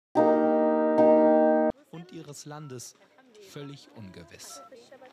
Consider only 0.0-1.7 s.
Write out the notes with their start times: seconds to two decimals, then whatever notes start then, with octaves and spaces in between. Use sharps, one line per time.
0.15 A#3 D#4 G4
0.98 A#3 D#4 G4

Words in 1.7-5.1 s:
und ihres Landes völlig ungewiss.